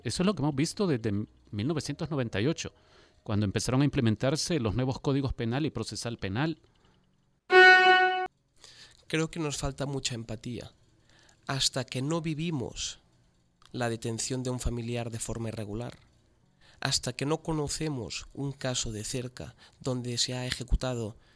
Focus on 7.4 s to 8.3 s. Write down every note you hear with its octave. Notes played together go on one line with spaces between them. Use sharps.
F#4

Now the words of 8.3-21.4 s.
Creo que nos falta mucha empatía. Hasta que no vivimos la detención de un familiar de forma irregular, hasta que no conocemos un caso de cerca donde se ha ejecutado